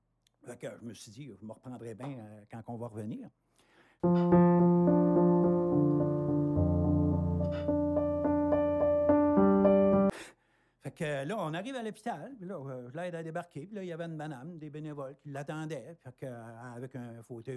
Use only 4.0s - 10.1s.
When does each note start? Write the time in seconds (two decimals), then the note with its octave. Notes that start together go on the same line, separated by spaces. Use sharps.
4.03 F3
4.32 F3
4.59 F3
4.87 D4
5.16 F3
5.44 F3
5.72 D3
6.00 D4
6.28 D3
6.56 F2
6.84 D3
7.12 D4
7.40 D5
7.68 D4
7.96 D5
8.24 D4
8.52 D5
8.81 D5
9.09 D4
9.37 G3
9.65 D5
9.93 G3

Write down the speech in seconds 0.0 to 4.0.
Fait que je me suis dit, je me reprendrai bien euh, quand on va revenir.